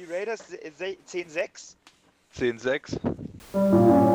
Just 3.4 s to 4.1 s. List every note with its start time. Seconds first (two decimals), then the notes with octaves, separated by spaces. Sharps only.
3.54 G3
3.72 A#2
3.89 C#4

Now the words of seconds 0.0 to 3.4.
Raiders se- se- 10-6. 10-6,